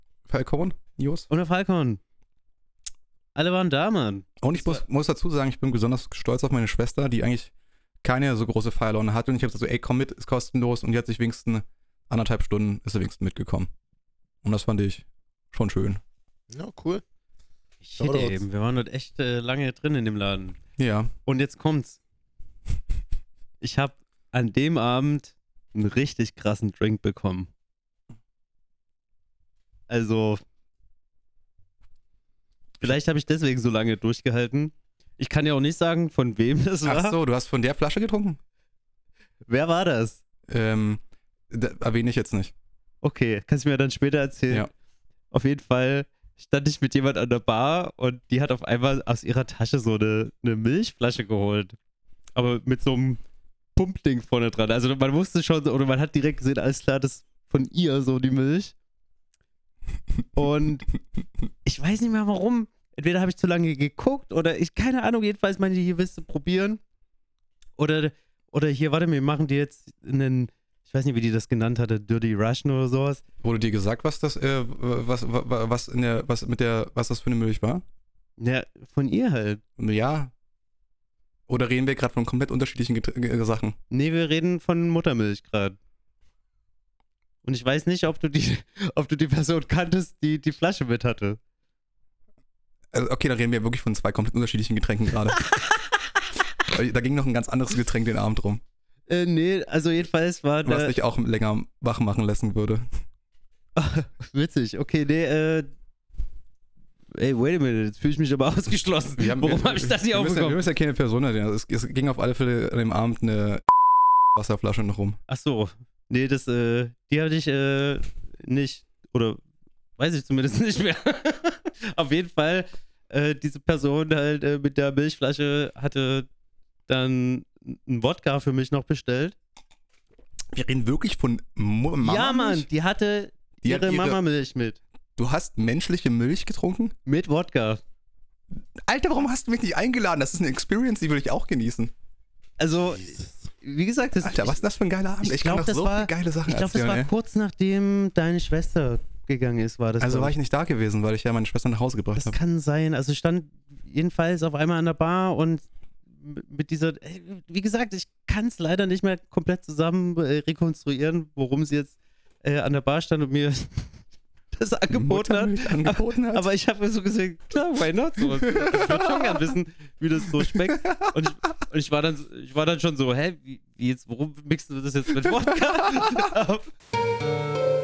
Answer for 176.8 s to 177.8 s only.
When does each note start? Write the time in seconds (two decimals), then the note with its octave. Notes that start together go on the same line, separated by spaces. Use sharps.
176.93 A#4
177.20 D3
177.55 C5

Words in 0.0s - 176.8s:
Falcon, Jos. und der Falcon. Alle waren da, Mann. Und ich muss, muss dazu sagen, ich bin besonders stolz auf meine Schwester, die eigentlich keine so große Feierlaune hat. Und ich habe gesagt so, ey, komm mit, ist kostenlos. Und die hat sich wenigstens anderthalb Stunden, ist sie wenigstens mitgekommen. Und das fand ich schon schön. Ja, cool. Shoutouts. eben. Wir waren dort echt äh, lange drin in dem Laden. Ja. Und jetzt kommt's. Ich habe an dem Abend einen richtig krassen Drink bekommen. Also, vielleicht habe ich deswegen so lange durchgehalten. Ich kann ja auch nicht sagen, von wem das war. Ach so, du hast von der Flasche getrunken? Wer war das? Ähm, da, erwähne ich jetzt nicht. Okay, kannst du mir dann später erzählen. Ja. Auf jeden Fall stand ich mit jemand an der Bar und die hat auf einmal aus ihrer Tasche so eine, eine Milchflasche geholt. Aber mit so einem Pumpding vorne dran. Also man wusste schon, oder man hat direkt gesehen, alles klar, das ist von ihr so die Milch. Und ich weiß nicht mehr warum. Entweder habe ich zu lange geguckt oder ich, keine Ahnung, jedenfalls meine ich, hier willst du probieren. Oder, oder hier, warte, wir machen dir jetzt einen, ich weiß nicht, wie die das genannt hatte, Dirty Russian oder sowas. Wurde dir gesagt, was das, äh, was, wa- was in der, was mit der, was das für eine Milch war? Ja, von ihr halt. Ja. Oder reden wir gerade von komplett unterschiedlichen Get Sachen? Nee, wir reden von Muttermilch gerade. Und ich weiß nicht, ob du die, ob du die Person kanntest, die die Flasche mit hatte. Also, okay, da reden wir wirklich von zwei komplett unterschiedlichen Getränken gerade. da ging noch ein ganz anderes Getränk den Abend rum, Äh, nee, also jedenfalls war was der. dich auch länger wach machen lassen würde. Witzig, okay, nee, äh. Ey, wait a minute, jetzt fühle ich mich aber ausgeschlossen. Warum habe ich das müssen, ja- wir müssen ja keine Person erwähnen. Also es, es ging auf alle Fälle an dem Abend eine Wasserflasche noch rum. Ach so, nee, das, äh, die hatte ich, äh, nicht. Oder weiß ich zumindest nicht mehr. Auf jeden Fall, äh, diese Person halt äh, mit der Milchflasche hatte dann einen Wodka für mich noch bestellt. Wir reden wirklich von Mu Mama ja, Mann, die hatte Die ihre, ihre- Mama-Milch mit. Du hast menschliche Milch getrunken? Mit Wodka. Alter, warum hast du mich nicht eingeladen? Das ist eine Experience, die will ich auch genießen. Also, wie gesagt, das, Alter, was ist das für ein geiler Abend? ich Ich, kann glaub, doch das so war- viele geile Sachen ich glaube, das war kurz nachdem deine Schwester gegangen ist, war das. Also war ich nicht da gewesen, weil ich ja meine Schwester nach Hause gebracht Das habe. kann sein. Also ich stand jedenfalls auf einmal an der Bar und mit dieser, äh, wie gesagt, ich kann es leider nicht mehr komplett zusammen äh, rekonstruieren, worum sie jetzt äh, an der Bar stand und mir das angeboten hat. Angeboten hat. Aber ich habe mir so gesehen, klar, why not? So, ich würde schon gern wissen, wie das so schmeckt. Und ich, und ich, war, dann, ich war dann schon so, hä, wie, wie jetzt, warum mixst du das jetzt mit Wodka?